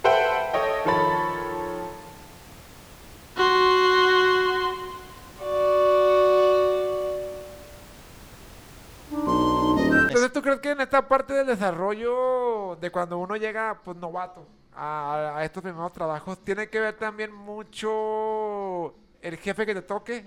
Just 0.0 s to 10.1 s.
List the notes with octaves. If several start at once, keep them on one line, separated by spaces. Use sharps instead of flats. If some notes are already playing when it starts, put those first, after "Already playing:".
A4 B4 C5 E5 F#5 G5
A4 C#5 D#5 G5
D#3 F3 A4 C#5 B5 A6
F#4 C6
F#4 D5
D4 D#4
B1 C6
D#1 D#5
F2 E6 G6